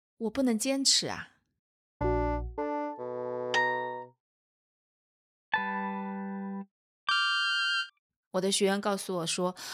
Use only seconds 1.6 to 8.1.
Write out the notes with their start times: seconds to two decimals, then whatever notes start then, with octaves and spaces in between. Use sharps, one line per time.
2.01 A#1 D4 F#4
2.58 D4 A4 A5
2.99 B2
3.54 A#5
5.54 G3 B4 A5
7.09 D6 F6 G6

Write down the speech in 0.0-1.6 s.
我不能坚持啊！